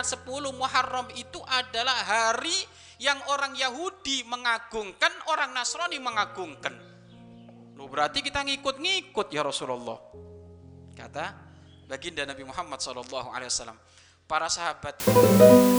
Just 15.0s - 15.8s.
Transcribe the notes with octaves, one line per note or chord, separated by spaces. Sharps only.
A2 C5
B4
A4 C5
G3
B4 D#5
B3